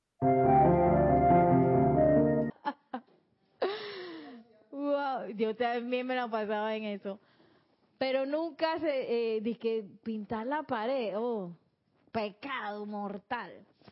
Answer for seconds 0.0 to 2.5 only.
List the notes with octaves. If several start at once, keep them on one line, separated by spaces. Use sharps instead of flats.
C3 F5
D2 G5
D#5
F3 F5
D2 D5
C3 F5
F3
G5
C3 F5
D2
D3 D#5
A#3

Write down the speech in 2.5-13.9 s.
wow, yo también me la pasaba en eso. Pero nunca se, eh, pintar la pared, oh, pecado mortal.